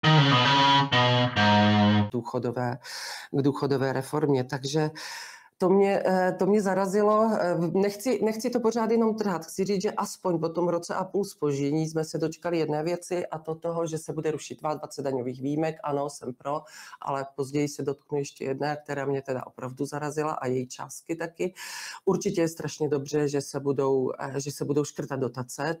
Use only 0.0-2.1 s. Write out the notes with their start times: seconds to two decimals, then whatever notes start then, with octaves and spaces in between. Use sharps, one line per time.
0.04 D#3
0.18 C#3
0.31 B2
0.45 C#3
0.92 B2
1.36 G#2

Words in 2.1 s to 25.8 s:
důchodové, k důchodové reformě. Takže to mě, eh, to mě zarazilo. Eh, nechci, nechci to pořád jenom trhat. Chci říct, že aspoň po tom roce a půl spoždění jsme se dočkali jedné věci a to toho, že se bude rušit 22 daňových výjimek. Ano, jsem pro, ale později se dotknu ještě jedné, která mě teda opravdu zarazila a její částky taky. Určitě je strašně dobře, že se budou, eh, že se budou škrtat dotace.